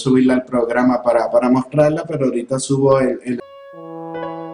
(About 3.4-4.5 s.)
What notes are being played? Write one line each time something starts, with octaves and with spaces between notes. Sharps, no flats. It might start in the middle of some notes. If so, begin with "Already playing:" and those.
Already playing: C#5
E3
B4
C#5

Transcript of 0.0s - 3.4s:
subirla al programa para, mostrarla, pero ahorita subo el,